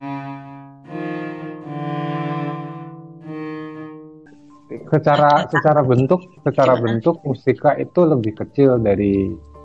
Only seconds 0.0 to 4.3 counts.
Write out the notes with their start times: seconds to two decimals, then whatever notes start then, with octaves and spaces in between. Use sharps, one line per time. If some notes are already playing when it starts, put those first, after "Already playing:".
Already playing: C#3
0.87 D#3 F3
1.65 D3 E3
3.24 D#3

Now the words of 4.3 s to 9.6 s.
Secara secara bentuk, secara bentuk mustika itu lebih kecil dari